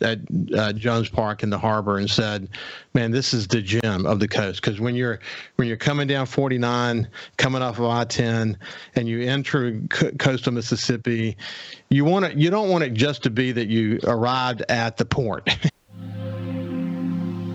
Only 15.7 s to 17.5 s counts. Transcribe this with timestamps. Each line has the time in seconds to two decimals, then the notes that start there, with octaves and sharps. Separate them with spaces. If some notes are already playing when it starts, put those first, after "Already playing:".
15.86 G#2 F3 C4
16.24 C4
16.61 C4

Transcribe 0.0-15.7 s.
at uh, jones park in the harbor and said man this is the gem of the coast. Because when you're when you're coming down 49 coming off of i-10 and you enter coastal mississippi you want it you don't want it just to be that you arrived at the port.